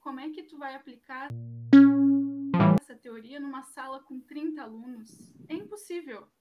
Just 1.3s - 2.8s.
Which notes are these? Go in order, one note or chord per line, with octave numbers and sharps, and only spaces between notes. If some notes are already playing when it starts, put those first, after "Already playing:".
Already playing: A#2
C#4
F3
A2 E3 G3